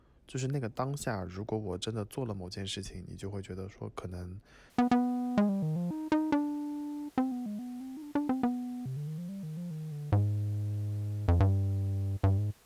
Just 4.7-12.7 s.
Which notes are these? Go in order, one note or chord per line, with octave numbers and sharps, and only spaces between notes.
B3
B3
G#3
G3
D#3
F3
D#4
D#4
D4
C4
B3
G#3
B3
C4
D#4
D4
D4
C4
B3
C3
D3
D#3
F3
G3
D#3
F3
D#3
D3
G#2
F2
G2
G2
G#2